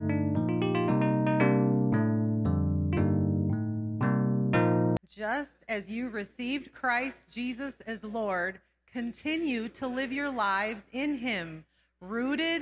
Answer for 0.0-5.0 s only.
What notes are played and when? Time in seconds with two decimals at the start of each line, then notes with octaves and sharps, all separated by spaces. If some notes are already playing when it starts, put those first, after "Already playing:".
Already playing: G2 D3 A3 D#4
0.09 D4
0.35 A#2 F3 A#3 D#4
0.49 F4
0.62 G4
0.75 F4
0.88 C3 G3 A#3 D#4
1.01 D#4
1.26 D#4
1.40 C3 G3 A#3 D4
1.92 A2 A3
2.45 F2 D3 G3
2.93 F4
2.97 G2 D3 G3 A#3 D#4
3.50 A2 A3
4.01 C3 G3 A#3
4.53 A#2 F3 A#3 D#4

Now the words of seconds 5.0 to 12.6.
just as you received Christ Jesus as Lord, continue to live your lives in Him, rooted